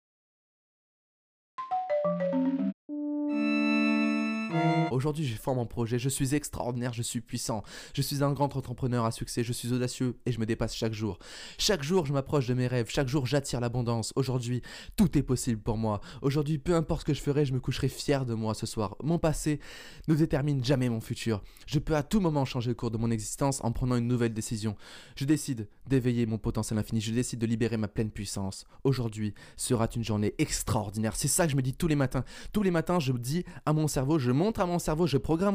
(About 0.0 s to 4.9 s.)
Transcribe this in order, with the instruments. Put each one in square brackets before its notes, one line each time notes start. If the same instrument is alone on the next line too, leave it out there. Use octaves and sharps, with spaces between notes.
[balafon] C6
F#5
D5
F3
C#5
C4
C#4
G3
[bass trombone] D4
[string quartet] A3 E6
[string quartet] D#3 F5 [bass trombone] E3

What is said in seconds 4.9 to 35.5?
Aujourd'hui, j'ai foi en mon projet. Je suis extraordinaire, je suis puissant. Je suis un grand entrepreneur à succès. Je suis audacieux et je me dépasse chaque jour. Chaque jour, je m'approche de mes rêves. Chaque jour, j'attire l'abondance. Aujourd'hui, tout est possible pour moi. Aujourd'hui, peu importe ce que je ferai, je me coucherai fier de moi ce soir. Mon passé ne détermine jamais mon futur. Je peux à tout moment changer le cours de mon existence en prenant une nouvelle décision. Je décide d'éveiller mon potentiel infini, je décide de libérer ma pleine puissance. Aujourd'hui sera une journée extraordinaire. C'est ça que je me dis tous les matins. Tous les matins, je dis à mon cerveau, je montre à mon cerveau, je programme